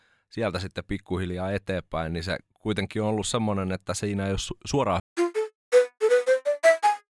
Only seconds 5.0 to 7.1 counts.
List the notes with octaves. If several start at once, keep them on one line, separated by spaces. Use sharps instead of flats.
F4
A4
B4
A4
B4
C5
D5
E5
G#5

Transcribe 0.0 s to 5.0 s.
sieltä sitten pikkuhiljaa eteenpäin, niin se kuitenkin on ollut semmoinen, että siinä ei ole suoraan